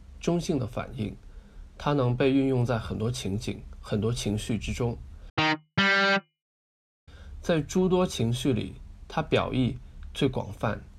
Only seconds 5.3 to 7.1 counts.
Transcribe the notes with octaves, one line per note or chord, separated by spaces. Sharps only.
D#3
G3